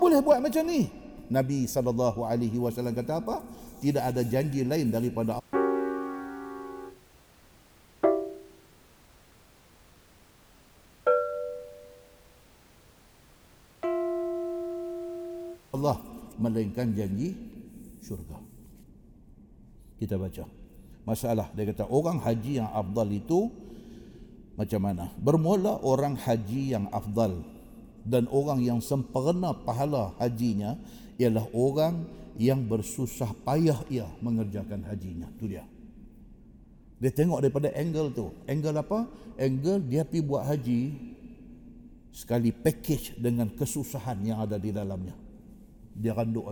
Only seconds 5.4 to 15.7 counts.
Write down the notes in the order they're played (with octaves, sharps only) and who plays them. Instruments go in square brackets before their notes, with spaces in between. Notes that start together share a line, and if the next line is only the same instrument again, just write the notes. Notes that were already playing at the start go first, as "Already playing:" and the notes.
[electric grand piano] C#4 F#4 G4 A#4
[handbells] E4 F#4 G4 D5 E5 F5
[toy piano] B4 D5
[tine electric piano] F4 E5